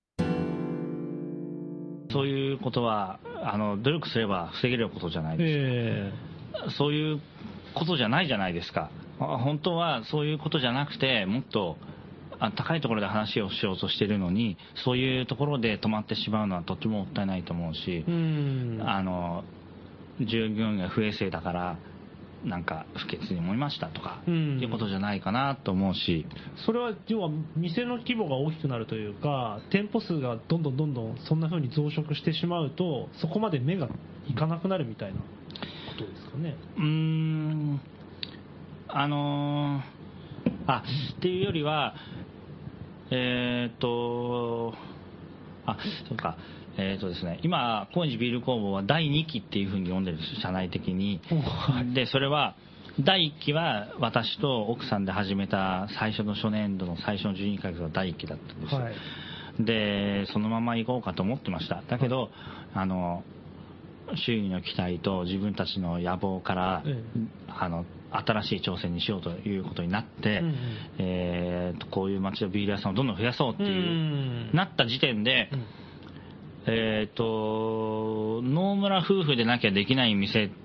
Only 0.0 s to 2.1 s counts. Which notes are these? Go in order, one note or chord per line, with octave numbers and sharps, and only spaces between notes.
D3 E3 F3 G3 B3